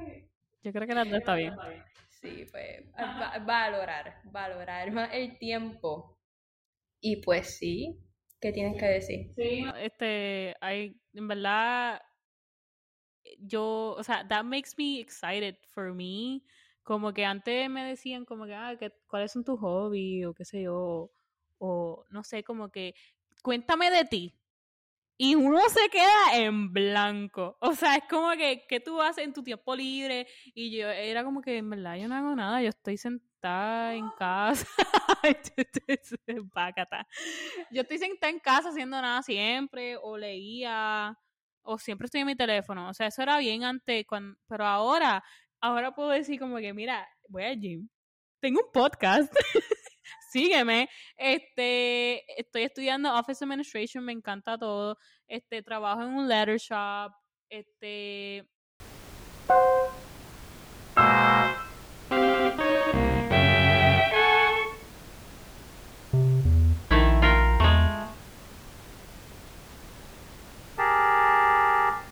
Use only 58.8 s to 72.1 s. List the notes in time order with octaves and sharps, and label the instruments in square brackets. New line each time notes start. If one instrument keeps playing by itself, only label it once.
[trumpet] C5 [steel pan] F#5
[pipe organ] B2 G#3 A#3 [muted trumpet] C5 [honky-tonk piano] E6
[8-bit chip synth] C4 G4 F5
D#4 C#5
[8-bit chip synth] C2 [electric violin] A#3
[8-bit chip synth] F#2 C#3 [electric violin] E5 G5
[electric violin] A4 C#6 [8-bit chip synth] F#5 G#5
[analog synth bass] C3
E2
[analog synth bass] A#1 [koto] D#3 A3 E4
[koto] F4 A#4 G5
[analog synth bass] E2 [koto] G#3 A3
[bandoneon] G4 G#4 A#4 A5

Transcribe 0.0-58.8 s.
Yo creo que la está bien. Sí, pues, valorar, valorar más el tiempo. Y pues sí, ¿qué tienes que decir? Sí, este, hay, en verdad, yo, o sea, that makes me excited for me. Como que antes me decían como que, ah, que, ¿cuáles son tus hobbies? O qué sé yo, o no sé, como que, cuéntame de ti. Y uno se queda en blanco. O sea, es como que, ¿qué tú haces en tu tiempo libre? Y yo era como que, en verdad, yo no hago nada, yo estoy sentada en casa. yo estoy sentada en casa haciendo nada siempre, o leía, o siempre estoy en mi teléfono. O sea, eso era bien antes, pero ahora, ahora puedo decir como que, mira, voy al gym, tengo un podcast, sígueme, este, estoy estudiando Office Administration, me encanta todo, este, trabajo en un letter shop, este,